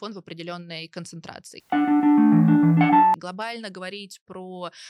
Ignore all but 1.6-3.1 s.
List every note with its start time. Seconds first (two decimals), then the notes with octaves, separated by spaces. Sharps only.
1.72 D4 F#5
1.87 D4
2.03 D4
2.18 A3
2.32 E3
2.48 D4
2.63 E3
2.77 D4 F#5
2.92 F#3 A5